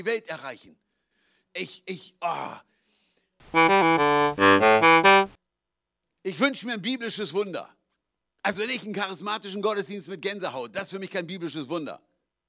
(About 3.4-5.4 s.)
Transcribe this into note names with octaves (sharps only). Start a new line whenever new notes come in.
E3
G3
E3
D3
G2
A2
E3
G3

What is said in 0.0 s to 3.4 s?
Welt erreichen. Ich, ich, oh,